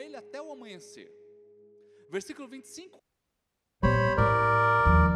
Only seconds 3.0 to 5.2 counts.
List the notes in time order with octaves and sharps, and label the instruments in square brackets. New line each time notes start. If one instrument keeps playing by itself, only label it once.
[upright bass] A#2 B3 [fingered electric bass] G3 [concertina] C5 C#5 B5
[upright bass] A2 E4 [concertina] A#4 D5
[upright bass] D#2 F3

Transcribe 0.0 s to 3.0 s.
ele até o amanhecer. Versículo 25: